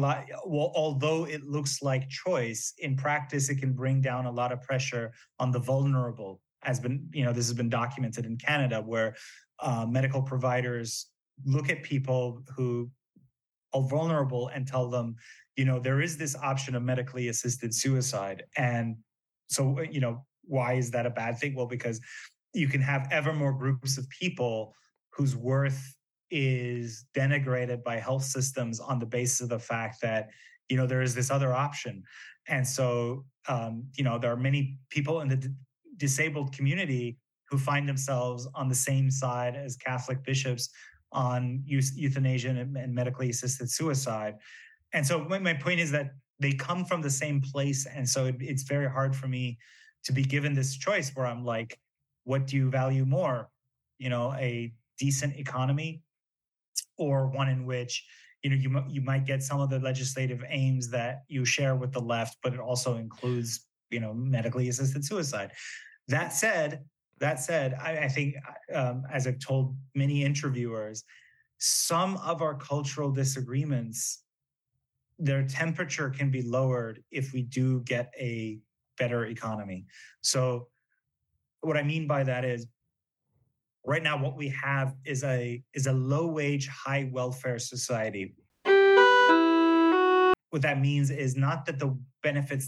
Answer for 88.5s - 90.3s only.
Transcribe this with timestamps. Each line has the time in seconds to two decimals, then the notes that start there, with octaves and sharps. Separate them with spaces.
88.65 G4
88.97 B4
89.29 E4
89.92 F#4